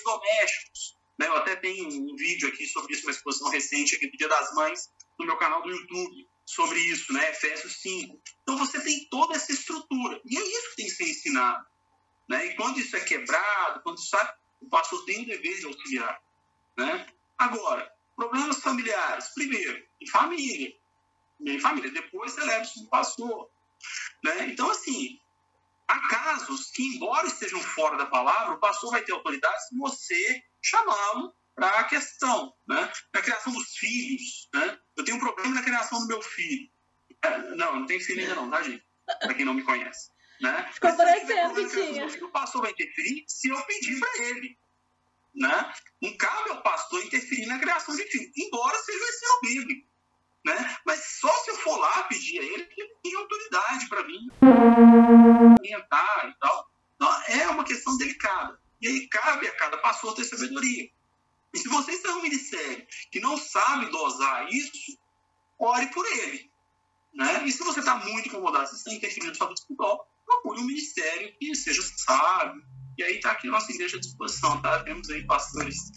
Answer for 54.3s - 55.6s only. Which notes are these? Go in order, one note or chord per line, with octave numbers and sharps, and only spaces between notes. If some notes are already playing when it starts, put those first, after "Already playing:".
C4
A#3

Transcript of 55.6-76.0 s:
orientar e tal. Então, é uma questão delicada. E aí cabe a cada pastor ter sabedoria. E se vocês têm um ministério que não sabe dosar isso, ore por ele. Né? E se você está muito incomodado, se você está interferindo no sua espiritual, procure um ministério que seja sábio. E aí está aqui nossa igreja à disposição, tá? Temos aí pastores